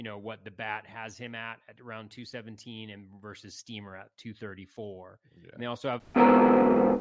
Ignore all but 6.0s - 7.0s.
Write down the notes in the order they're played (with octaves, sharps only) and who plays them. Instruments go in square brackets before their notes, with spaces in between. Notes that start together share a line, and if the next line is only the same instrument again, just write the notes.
[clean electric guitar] E2 G#2 B2 B3 C4 A#4